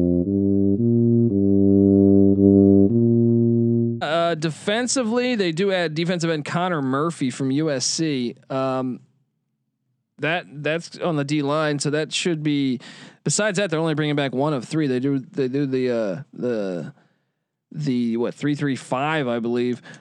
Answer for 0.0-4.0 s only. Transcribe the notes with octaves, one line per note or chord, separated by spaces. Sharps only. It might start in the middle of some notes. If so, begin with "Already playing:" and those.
Already playing: F2
G2
A#2
G2
G2
A#2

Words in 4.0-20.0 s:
Uh, defensively, they do add defensive end Connor Murphy from USC. Um, that that's on the D line, so that should be. Besides that, they're only bringing back one of three. They do they do the uh, the the what three three five, I believe.